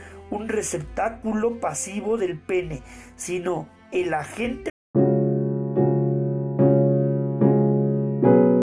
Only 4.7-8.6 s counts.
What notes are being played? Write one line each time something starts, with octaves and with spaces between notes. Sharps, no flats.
C#3 F3 G#3 C#4 F#4
C#3 F3 G#3 C#4 F#4
C#3 F3 G#3 C#4 F#4
C#3 F3 G#3 C#4 F#4
B2 F#3 C#4 G#4 B4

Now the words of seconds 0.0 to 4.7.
un receptáculo pasivo del pene, sino el agente